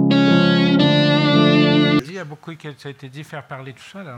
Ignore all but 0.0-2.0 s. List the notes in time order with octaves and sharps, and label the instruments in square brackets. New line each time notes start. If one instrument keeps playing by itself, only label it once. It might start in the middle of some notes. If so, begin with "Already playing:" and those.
Already playing: [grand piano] C#3 F3 G#3
[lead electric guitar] C#4
[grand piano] C#3 F3 G#3
[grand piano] D3 F3 A3 [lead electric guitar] D4
[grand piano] D3 F3 A3